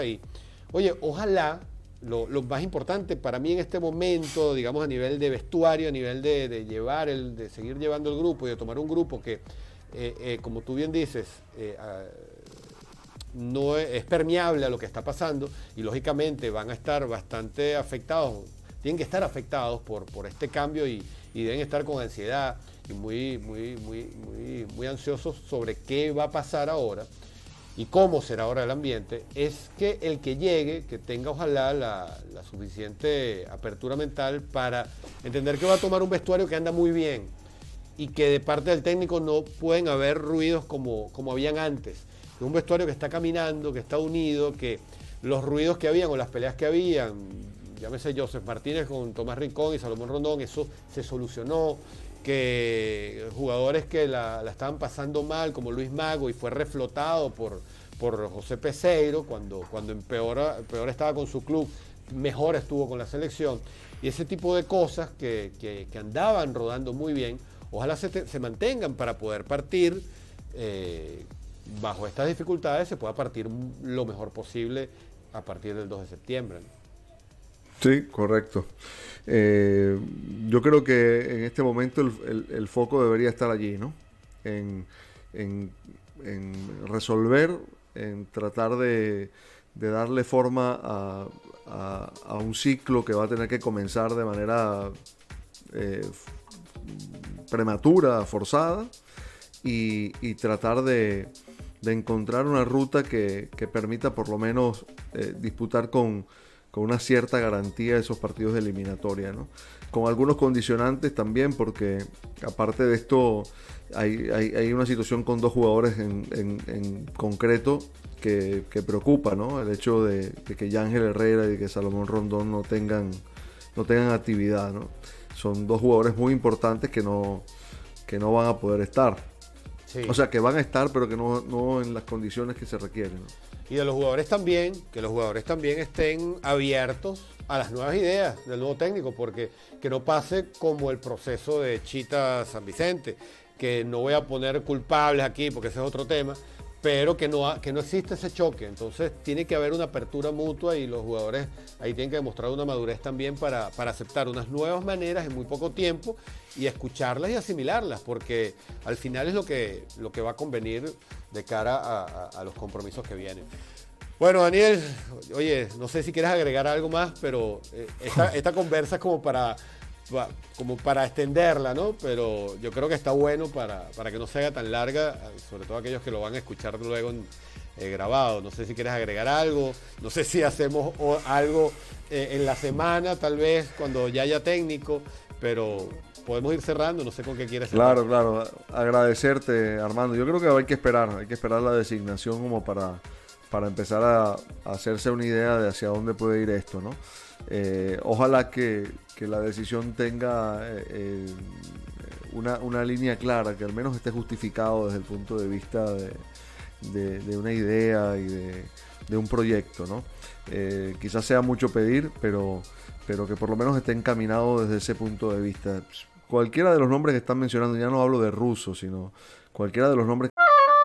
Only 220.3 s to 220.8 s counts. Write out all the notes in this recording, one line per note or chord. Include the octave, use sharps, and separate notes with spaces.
F5
D5
C#5
D5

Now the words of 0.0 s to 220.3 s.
ahí, oye, ojalá, lo, más importante para mí en este momento, digamos a nivel de vestuario, a nivel de, llevar, el, de seguir llevando el grupo y de tomar un grupo que, eh, eh, como tú bien dices, no es, permeable a lo que está pasando y lógicamente van a estar bastante afectados, tienen que estar afectados por, por este cambio y, deben estar con ansiedad y muy, muy, muy, muy, muy ansiosos sobre qué va a pasar ahora y cómo será ahora el ambiente, es que el que llegue, que tenga ojalá la, suficiente apertura mental para entender que va a tomar un vestuario que anda muy bien y que de parte del técnico no pueden haber ruidos como, como habían antes. un vestuario que está caminando, que está unido, que los ruidos que habían o las peleas que habían, llámese Joseph Martínez con Tomás Rincón y Salomón Rondón, eso se solucionó que jugadores que la, estaban pasando mal, como Luis Mago, y fue reflotado por, por José Peseiro, cuando, cuando peor estaba con su club, mejor estuvo con la selección. Y ese tipo de cosas que, andaban rodando muy bien, ojalá se, mantengan para poder partir. Eh, bajo estas dificultades se pueda partir lo mejor posible a partir del 2 de septiembre. Sí, correcto. Eh, yo creo que en este momento el, foco debería estar allí, ¿no? En, resolver, en tratar de, darle forma a, un ciclo que va a tener que comenzar de manera eh, prematura, forzada, y, tratar de, encontrar una ruta que, permita por lo menos eh, disputar con con una cierta garantía de esos partidos de eliminatoria, ¿no? Con algunos condicionantes también, porque aparte de esto, hay, hay, una situación con dos jugadores en, concreto que, preocupa, ¿no? El hecho de, que Yángel Herrera y que Salomón Rondón no tengan, no tengan actividad, ¿no? Son dos jugadores muy importantes que no, que no van a poder estar. O sea, que van a estar, pero que no, no en las condiciones que se requieren. ¿no? Y de los jugadores también, que los jugadores también estén abiertos a las nuevas ideas del nuevo técnico, porque que no pase como el proceso de Chita San Vicente, que no voy a poner culpables aquí porque ese es otro tema, pero que no, que no existe ese choque. Entonces tiene que haber una apertura mutua y los jugadores ahí tienen que demostrar una madurez también para, aceptar unas nuevas maneras en muy poco tiempo y escucharlas y asimilarlas, porque al final es lo que, lo que va a convenir de cara a, los compromisos que vienen. Bueno, Daniel, oye, no sé si quieres agregar algo más, pero eh, esta, esta conversa es como para como para extenderla, ¿no? Pero yo creo que está bueno para, para que no se haga tan larga, sobre todo aquellos que lo van a escuchar luego eh, grabado. No sé si quieres agregar algo, no sé si hacemos algo eh, en la semana, tal vez, cuando ya haya técnico, pero podemos ir cerrando, no sé con qué quieres Claro, claro, agradecerte Armando. Yo creo que hay que esperar, hay que esperar la designación como para para empezar a, hacerse una idea de hacia dónde puede ir esto, ¿no? Eh, ojalá que, la decisión tenga eh, una, línea clara, que al menos esté justificado desde el punto de vista de, una idea y de, un proyecto, ¿no? quizás sea mucho pedir, pero, pero que por lo menos esté encaminado desde ese punto de vista cualquiera de los nombres que están mencionando, ya no hablo de ruso, sino cualquiera de los nombres